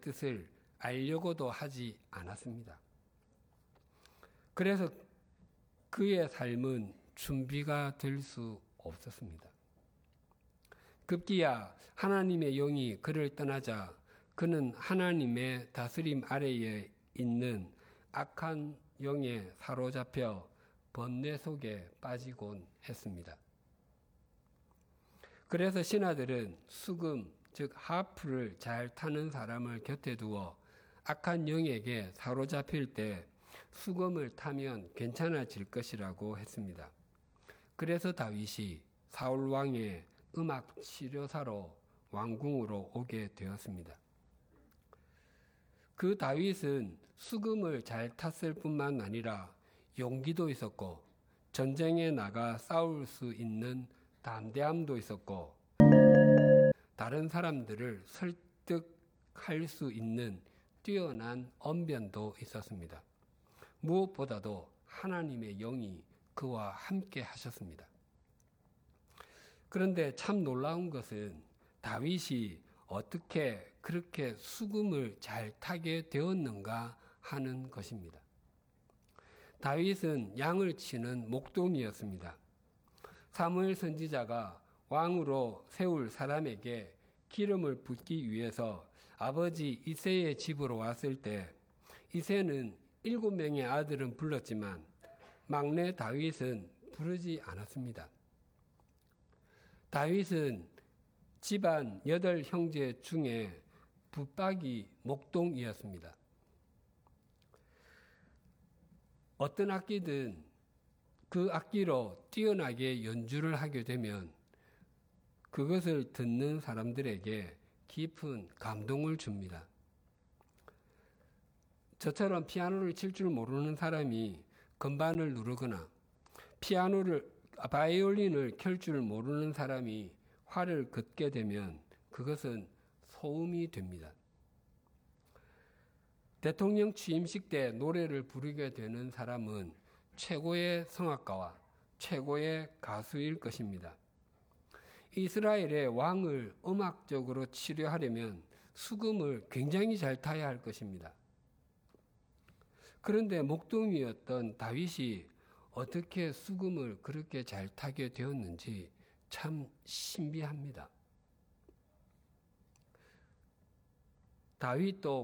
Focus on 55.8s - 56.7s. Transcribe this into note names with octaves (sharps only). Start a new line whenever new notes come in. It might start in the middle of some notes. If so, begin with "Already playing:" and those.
Already playing: D3 A3 D4 D5
C5
C5
C5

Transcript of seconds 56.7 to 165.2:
다른 사람들을 설득할 수 있는 뛰어난 언변도 있었습니다. 무엇보다도 하나님의 영이 그와 함께 하셨습니다. 그런데 참 놀라운 것은 다윗이 어떻게 그렇게 수금을 잘 타게 되었는가 하는 것입니다. 다윗은 양을 치는 목동이었습니다. 사무엘 선지자가 왕으로 세울 사람에게 기름을 붓기 위해서 아버지 이세의 집으로 왔을 때 이세는 일곱 명의 아들은 불렀지만 막내 다윗은 부르지 않았습니다. 다윗은 집안 여덟 형제 중에 붙박이 목동이었습니다. 어떤 악기든 그 악기로 뛰어나게 연주를 하게 되면 그것을 듣는 사람들에게 깊은 감동을 줍니다. 저처럼 피아노를 칠줄 모르는 사람이 건반을 누르거나 피아노를 바이올린을 켤줄 모르는 사람이 활을 긋게 되면 그것은 소음이 됩니다. 대통령 취임식 때 노래를 부르게 되는 사람은 최고의 성악가와 최고의 가수일 것입니다. 이스라엘의 왕을 음악적으로 치료하려면 수금을 굉장히 잘 타야 할 것입니다. 그런데 목동이었던 다윗이 어떻게 수금을 그렇게 잘 타게 되었는지 참 신비합니다. 다윗도